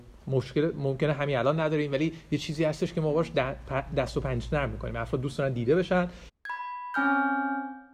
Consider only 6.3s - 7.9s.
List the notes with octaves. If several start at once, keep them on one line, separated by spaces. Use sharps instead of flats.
B5 G#6
C4 C#4 G#5 F6 G6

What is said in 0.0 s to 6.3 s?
مشکل ممکنه همین الان نداریم ولی یه چیزی هستش که ما باش دست و پنجه نرم می‌کنیم. افراد دوست دارن دیده بشن